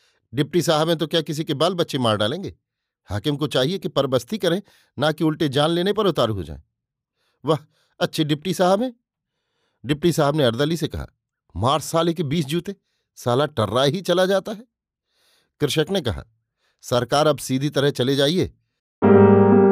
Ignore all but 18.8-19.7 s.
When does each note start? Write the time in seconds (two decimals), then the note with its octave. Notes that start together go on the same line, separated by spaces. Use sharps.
19.02 G#2 G3 A#3
19.51 G3 A#3